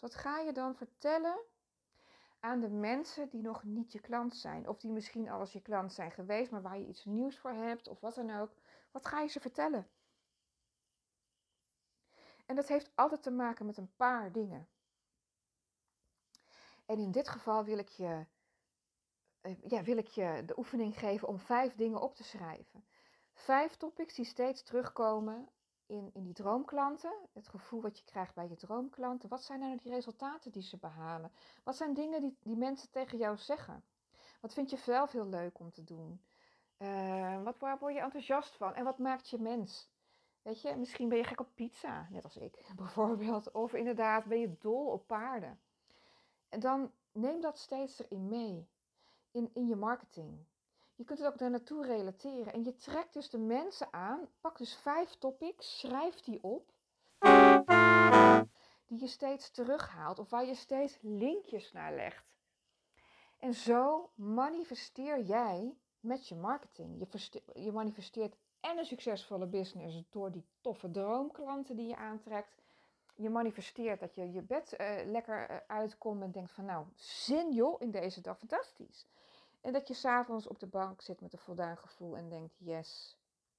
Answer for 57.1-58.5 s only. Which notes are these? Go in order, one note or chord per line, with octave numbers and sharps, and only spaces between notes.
G#3 C#4 F#4 G4
A2 F4
A2 G3 B3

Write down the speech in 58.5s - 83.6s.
Die je steeds terughaalt of waar je steeds linkjes naar legt. En zo manifesteer jij met je marketing. Je, je manifesteert en een succesvolle business door die toffe droomklanten die je aantrekt. Je manifesteert dat je je bed uh, lekker uh, uitkomt en denkt van nou, zin joh in deze dag, fantastisch. En dat je s'avonds op de bank zit met een voldaan gevoel en denkt: yes,